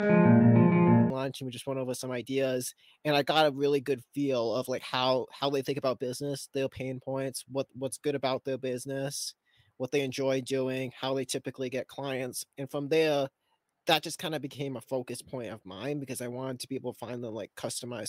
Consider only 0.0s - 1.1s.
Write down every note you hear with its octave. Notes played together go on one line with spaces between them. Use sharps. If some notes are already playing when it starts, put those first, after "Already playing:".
Already playing: G#3
F3
A#2
A#2
F3
F3
A#2